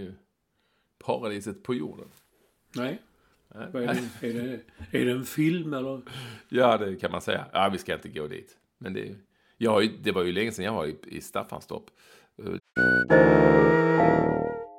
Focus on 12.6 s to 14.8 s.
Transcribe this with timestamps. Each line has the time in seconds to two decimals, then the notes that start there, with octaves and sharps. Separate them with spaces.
12.77 B1 F#6
13.10 D2 E3 D#4 A#4 C5 D#5
13.58 G#4
13.98 D#1 F5 A5